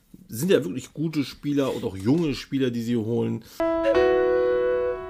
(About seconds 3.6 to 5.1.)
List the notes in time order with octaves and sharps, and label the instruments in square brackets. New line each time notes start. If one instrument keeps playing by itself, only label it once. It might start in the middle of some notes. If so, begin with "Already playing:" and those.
Already playing: [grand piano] E4
[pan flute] C#5
[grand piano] F#4 [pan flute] B4